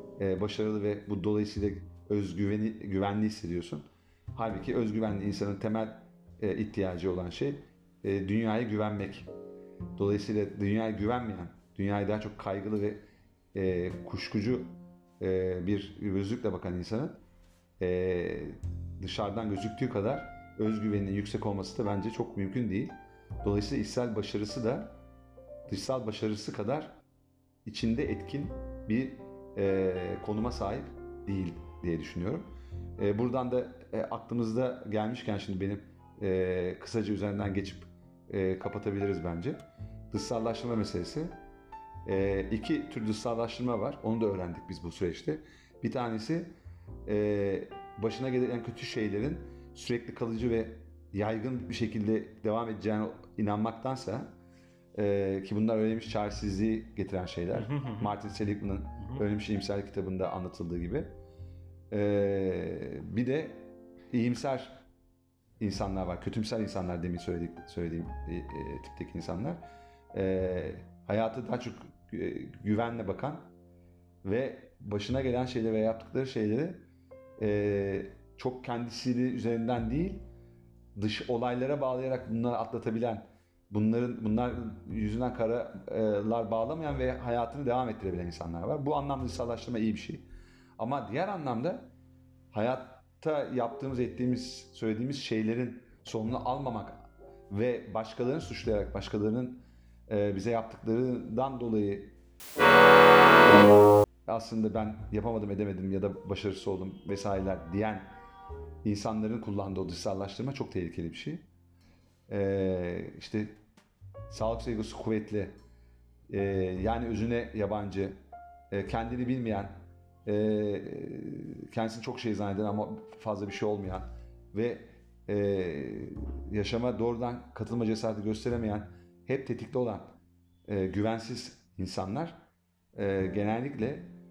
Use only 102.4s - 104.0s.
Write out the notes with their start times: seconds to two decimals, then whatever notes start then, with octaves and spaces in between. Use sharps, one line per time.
102.58 E2 D3 F#3 A#3 B4
103.49 G#2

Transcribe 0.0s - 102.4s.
e, başarılı ve bu dolayısıyla özgüveni güvenli hissediyorsun. Halbuki özgüvenli insanın temel e, ihtiyacı olan şey e, dünyaya güvenmek. Dolayısıyla dünyaya güvenmeyen, dünyaya daha çok kaygılı ve e, kuşkucu e, bir gözlükle bakan insanın e, dışarıdan gözüktüğü kadar özgüveninin yüksek olması da bence çok mümkün değil. Dolayısıyla içsel başarısı da dışsal başarısı kadar içinde etkin bir e, konuma sahip değil diye düşünüyorum. E, buradan da e, aklımızda gelmişken şimdi benim e, kısaca üzerinden geçip e, kapatabiliriz bence. Dışsallaştırma meselesi. E, iki tür dışsallaştırma var. Onu da öğrendik biz bu süreçte. Bir tanesi e, başına gelen kötü şeylerin sürekli kalıcı ve yaygın bir şekilde devam edeceğine inanmaktansa e, ki bunlar öğrenmiş çaresizliği getiren şeyler. Martin Seligman'ın Öğrenmiş İyimser kitabında anlatıldığı gibi. E, bir de iyimser insanlar var. Kötümser insanlar demin söyledik, söylediğim e, e, tipteki insanlar. E, hayatı daha çok e, güvenle bakan ve başına gelen şeyleri ve yaptıkları şeyleri e, çok kendisiyle üzerinden değil dış olaylara bağlayarak bunları atlatabilen bunların bunlar yüzünden karalar bağlamayan ve hayatını devam ettirebilen insanlar var. Bu anlamda dışsallaştırma iyi bir şey. Ama diğer anlamda hayatta yaptığımız, ettiğimiz, söylediğimiz şeylerin sonunu almamak ve başkalarını suçlayarak, başkalarının e, bize yaptıklarından dolayı